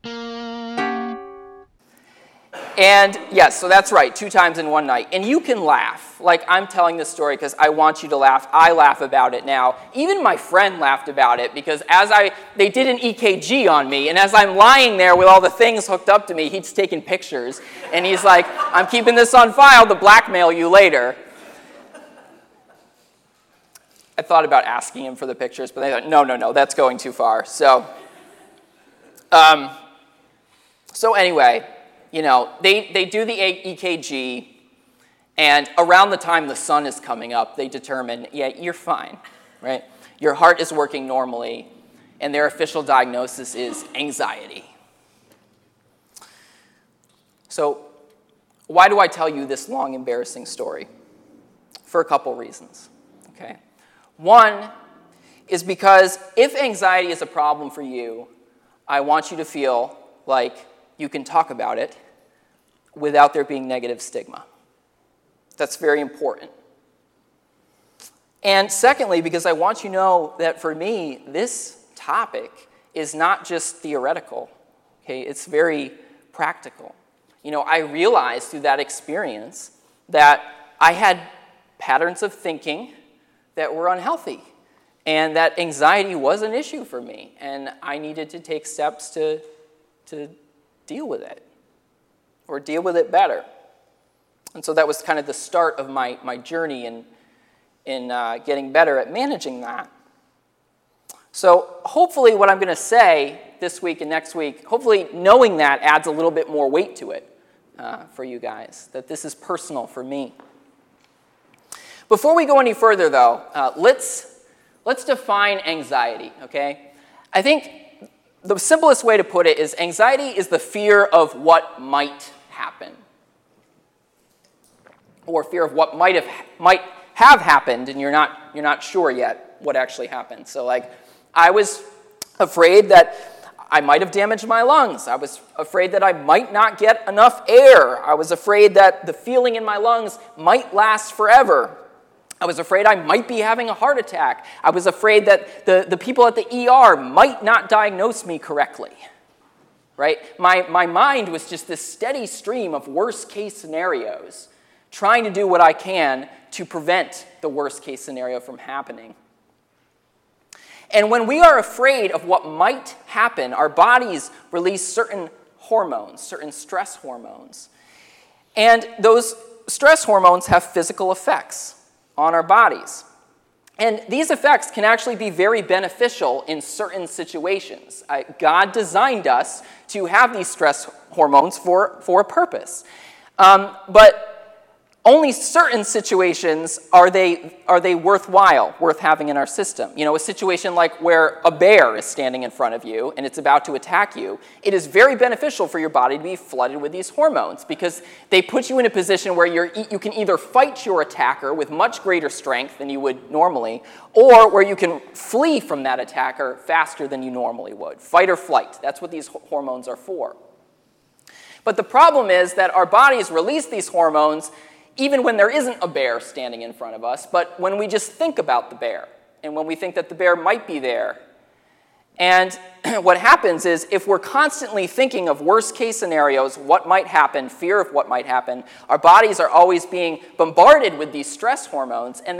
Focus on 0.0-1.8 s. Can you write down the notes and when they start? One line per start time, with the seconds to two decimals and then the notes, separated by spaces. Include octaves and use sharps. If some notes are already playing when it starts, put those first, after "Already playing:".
0.05 A#3
0.77 C#4 G4 F#5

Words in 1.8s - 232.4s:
And yes, so that's right, two times in one night. And you can laugh. Like, I'm telling this story because I want you to laugh. I laugh about it now. Even my friend laughed about it because as I, they did an EKG on me, and as I'm lying there with all the things hooked up to me, he's taking pictures. And he's like, I'm keeping this on file to blackmail you later. I thought about asking him for the pictures, but they thought, no, no, no, that's going too far. So, um, so anyway, you know, they, they do the EKG, and around the time the sun is coming up, they determine, yeah, you're fine, right? Your heart is working normally, and their official diagnosis is anxiety. So, why do I tell you this long, embarrassing story? For a couple reasons, okay? One is because if anxiety is a problem for you, I want you to feel like you can talk about it without there being negative stigma. That's very important. And secondly, because I want you to know that for me, this topic is not just theoretical, okay? It's very practical. You know, I realized through that experience that I had patterns of thinking that were unhealthy and that anxiety was an issue for me and I needed to take steps to, to deal with it or deal with it better. And so that was kind of the start of my, my journey in, in uh, getting better at managing that. So, hopefully, what I'm going to say this week and next week, hopefully, knowing that adds a little bit more weight to it uh, for you guys, that this is personal for me. Before we go any further, though, uh, let's, let's define anxiety, okay? I think the simplest way to put it is anxiety is the fear of what might happen, or fear of what might have, might have happened, and you're not, you're not sure yet what actually happened. So, like, I was afraid that I might have damaged my lungs. I was afraid that I might not get enough air. I was afraid that the feeling in my lungs might last forever. I was afraid I might be having a heart attack. I was afraid that the, the people at the ER might not diagnose me correctly. Right? My, my mind was just this steady stream of worst case scenarios, trying to do what I can to prevent the worst case scenario from happening. And when we are afraid of what might happen, our bodies release certain hormones, certain stress hormones. And those stress hormones have physical effects on our bodies. And these effects can actually be very beneficial in certain situations. God designed us to have these stress hormones for, for a purpose. Um, but only certain situations are they, are they worthwhile, worth having in our system. You know, a situation like where a bear is standing in front of you and it's about to attack you, it is very beneficial for your body to be flooded with these hormones because they put you in a position where you're, you can either fight your attacker with much greater strength than you would normally, or where you can flee from that attacker faster than you normally would. Fight or flight, that's what these hormones are for. But the problem is that our bodies release these hormones even when there isn't a bear standing in front of us, but when we just think about the bear and when we think that the bear might be there. And what happens is if we're constantly thinking of worst case scenarios, what might happen, fear of what might happen, our bodies are always being bombarded with these stress hormones, and